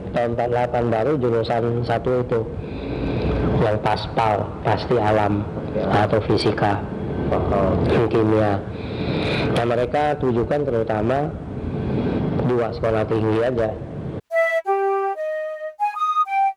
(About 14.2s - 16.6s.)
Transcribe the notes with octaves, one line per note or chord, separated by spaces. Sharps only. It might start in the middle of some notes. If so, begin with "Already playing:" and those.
E5
G4
D#5
G#5
D#6
G5